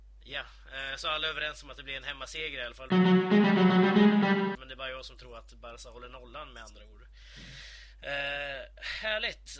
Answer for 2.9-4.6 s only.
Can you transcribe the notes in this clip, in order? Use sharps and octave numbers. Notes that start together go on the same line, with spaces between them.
F#3
F#3
G#3
G3
F#3
F#3
G3
G#3
G3